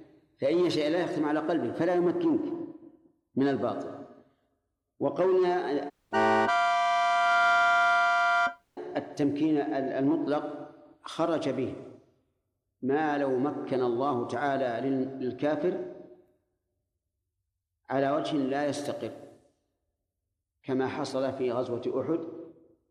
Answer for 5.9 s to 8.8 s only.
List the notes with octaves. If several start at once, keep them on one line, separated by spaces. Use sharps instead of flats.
A2 A3 G4 A#5 F#6
F5 B5 D6 F6 G6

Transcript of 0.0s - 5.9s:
فإن شيء لا يختم على قلبك فلا يمكنك من الباطل. وقولنا